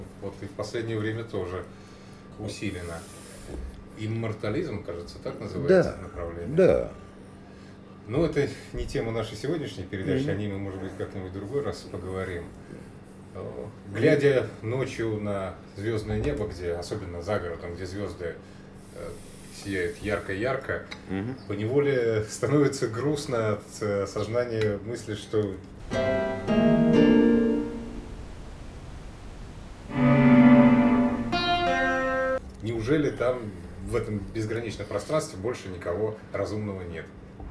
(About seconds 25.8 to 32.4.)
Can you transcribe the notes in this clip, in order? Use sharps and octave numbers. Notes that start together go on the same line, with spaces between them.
G2 G3 C4 D#4 C5 E5
D#3 E3 G#3 A#3
A#3 C4 D4 F4 A4
A#2 C#3 G3 B3 D4
F4
C4